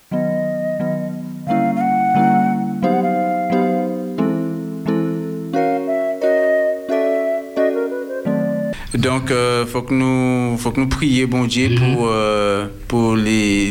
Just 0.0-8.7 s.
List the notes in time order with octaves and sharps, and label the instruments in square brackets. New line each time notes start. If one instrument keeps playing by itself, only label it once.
[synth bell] D#3 F#3 B3 [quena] D#5
[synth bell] D#3 F#3 B3
[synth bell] D3 G3 A#3 C#4 E4 [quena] F5
[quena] F5
F#5
[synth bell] D3 G3 A#3 C#4 E4
[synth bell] F#3 B3 D#4 G4 C5 [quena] F5
[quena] F#5
F5
[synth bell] F#3 B3 D#4 G4 C5
E3 G#3 C4 E4 A4
E3 G#3 C4 E4 A4
[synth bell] C#4 F#4 A#4 C#5 [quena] F5
[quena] E5
[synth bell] C#4 F#4 A#4 C#5 [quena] D#5
[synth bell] C#4 F#4 A4 D5 [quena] E5
[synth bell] C#4 F#4 A4 D5 [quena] D#5
[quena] A#4
B4
C5
[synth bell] D#3 F#3 A3 C4 [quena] D5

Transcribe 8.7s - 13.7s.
Donc, euh, faut que nous, faut que nous prions, bon Dieu, pour, euh, pour les,